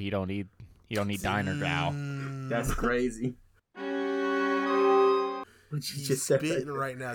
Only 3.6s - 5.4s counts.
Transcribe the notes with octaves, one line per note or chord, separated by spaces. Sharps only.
G3 C#4 F#4
G4 C5 G5 D#6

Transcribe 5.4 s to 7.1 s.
What you he's just said. spitting right now.